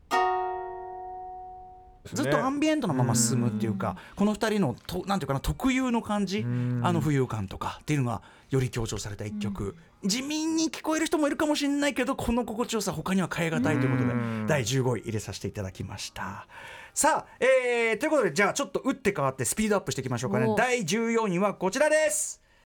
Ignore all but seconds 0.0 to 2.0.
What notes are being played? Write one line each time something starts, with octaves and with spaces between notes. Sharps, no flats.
F#4 A#4 F5 D#6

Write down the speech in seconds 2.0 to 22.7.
ずっとアンビエントのまま進むっていうか、この二人のとなんていうかな特有の感じ、あの浮遊感とかっていうのがより強調された一曲、地味に聞こえる人もいるかもしれないけどこの心地よさ他には変え難いということで、うん。第15位入れさせていただきました。さあ、えー、ということでじゃあちょっと打って変わってスピードアップしていきましょうかね。お。第14位はこちらです。